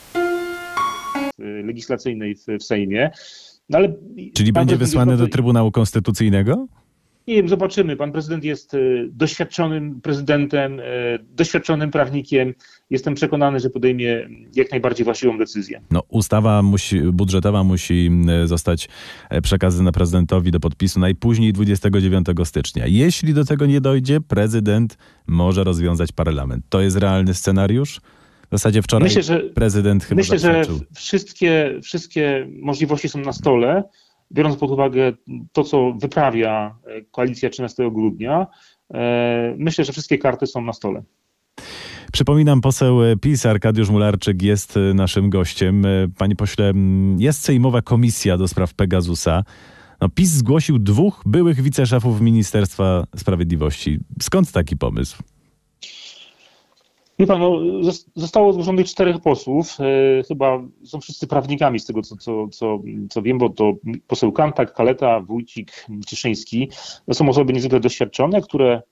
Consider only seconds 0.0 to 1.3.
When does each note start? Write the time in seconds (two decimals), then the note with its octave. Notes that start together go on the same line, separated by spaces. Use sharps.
0.15 F4
0.77 C#6
1.15 C#4